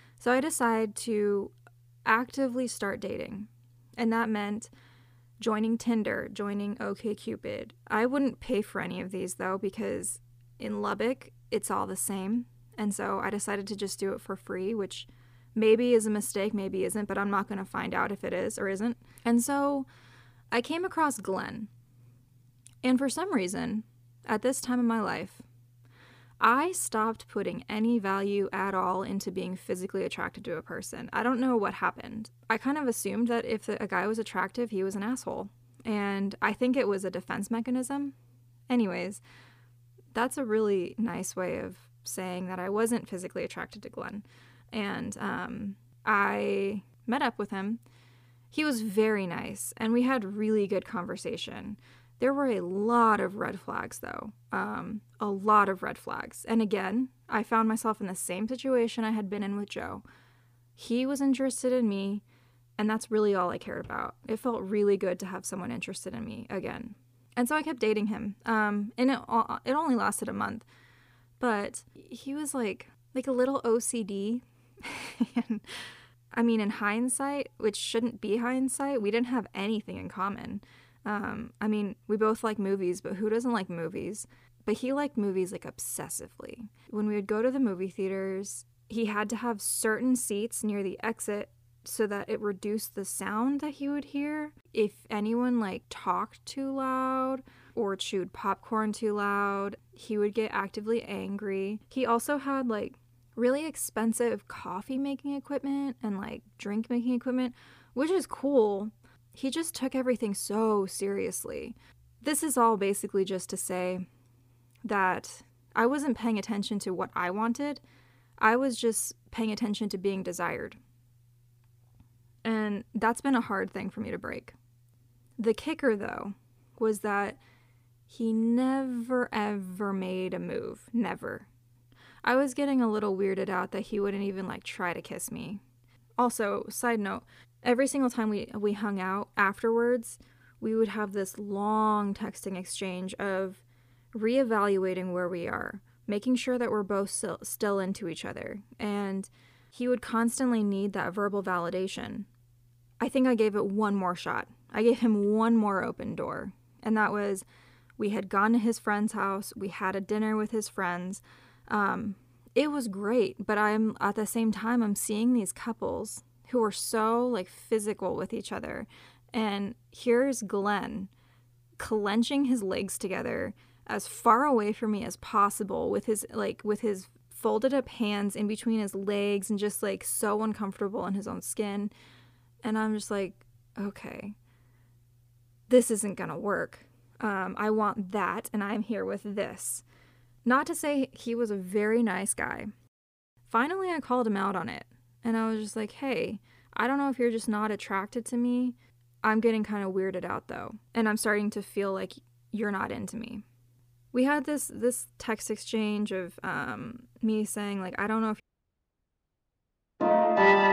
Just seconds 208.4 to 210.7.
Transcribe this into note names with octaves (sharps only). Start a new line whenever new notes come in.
A3 D#4 F4
G3 A5 B5